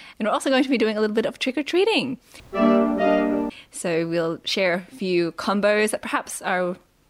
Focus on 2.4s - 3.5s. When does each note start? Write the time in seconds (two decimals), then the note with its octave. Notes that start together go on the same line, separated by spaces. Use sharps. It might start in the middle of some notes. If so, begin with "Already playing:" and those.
2.54 G3 A#3 D4 D5 E5
2.98 G3 A#3 D4 D#5 F5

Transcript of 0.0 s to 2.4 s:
And we're also going to be doing a little bit of trick or treating.